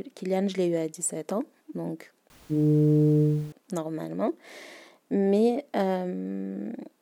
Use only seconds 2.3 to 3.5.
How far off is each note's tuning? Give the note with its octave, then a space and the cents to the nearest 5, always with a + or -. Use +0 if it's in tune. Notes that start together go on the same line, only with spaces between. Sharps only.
D3 +45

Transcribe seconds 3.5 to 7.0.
normalement. Mais euh,